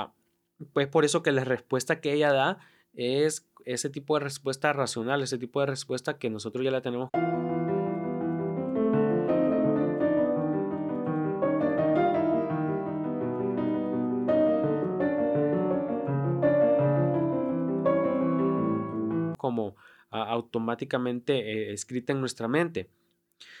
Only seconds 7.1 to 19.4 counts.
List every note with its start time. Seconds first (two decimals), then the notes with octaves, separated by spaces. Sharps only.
7.14 E3 F4 F5
7.33 B3
7.49 E3
7.68 G3
7.86 E3
8.04 B3
8.21 E3
8.39 G3
8.57 C4
8.75 A3
8.93 D3
9.10 F3
9.28 C4 D#4 D#5
9.46 A3
9.52 D#4 D#5
9.64 D3
9.76 D4 D5
9.81 F3
10.00 D4 D#4 D5
10.17 B3
10.36 D#3
10.53 G3
10.71 D#4
10.89 B3
11.06 D#3
11.24 G3
11.42 C#4 D#4 C#5
11.60 A#3 D4 D5
11.78 D#3 D#4 D#5
11.96 G3 F4 F5
12.14 D#4 E4 E5
12.32 A#3
12.50 D#3
12.68 G3
12.86 D#4
13.04 B3
13.21 B2
13.39 G3
13.57 D#4
13.74 B3
13.92 B2
14.10 G3
14.28 C#4 D#4 D#5
14.46 A#3
14.63 D3
14.82 F#3
15.00 C#4 D4 D5
15.18 A#3
15.35 D3
15.53 F#3
15.71 C#4
15.88 A#3
16.07 C#3
16.24 F3
16.42 C#4 D4 D5
16.61 A#3
16.79 C#3
16.96 F3
17.14 E4
17.32 C4
17.49 E3
17.68 G3
17.85 C#4 E4 C#5
18.04 C4
18.21 E3
18.39 G3
18.57 A2
18.74 G3
18.92 A2
19.11 E3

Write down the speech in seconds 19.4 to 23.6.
como automáticamente eh, escrita en nuestra mente.